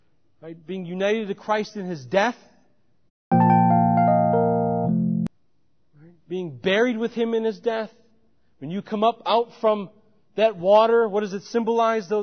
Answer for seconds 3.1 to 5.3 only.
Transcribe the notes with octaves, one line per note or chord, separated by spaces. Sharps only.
A#2 F3 A#3 G5
A5
G5
F5
F5
D#5
A#4
C3 F3 A3